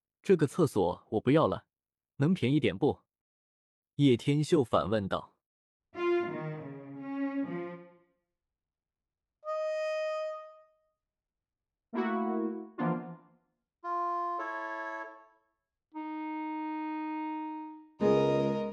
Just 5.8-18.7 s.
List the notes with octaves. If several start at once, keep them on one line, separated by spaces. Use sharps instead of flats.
F4
D#3
C#3
C#4
F3
D#5
A3 A#3 E4 F#4
E3 F3 A#3 B3 D4 F4
F4
E4 A4 C#5
D#4
C#2 G#3 B3 G#4 A#4 D#5